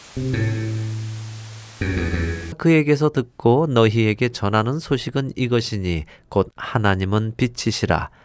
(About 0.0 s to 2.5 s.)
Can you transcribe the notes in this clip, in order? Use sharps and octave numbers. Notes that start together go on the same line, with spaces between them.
C3
A2
F#2
E2
E2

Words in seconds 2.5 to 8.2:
그에게서 듣고 너희에게 전하는 소식은 이것이니 곧 하나님은 빛이시라